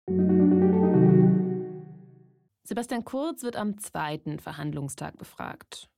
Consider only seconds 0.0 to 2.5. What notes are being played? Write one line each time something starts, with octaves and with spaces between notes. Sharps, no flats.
F#2 F#3 A3 F#4
D#4
F#4
D4
F#2 F#3 A3 F#4
G4
A4
D#4
C3 D#3 F#3 F#4
G4
F#4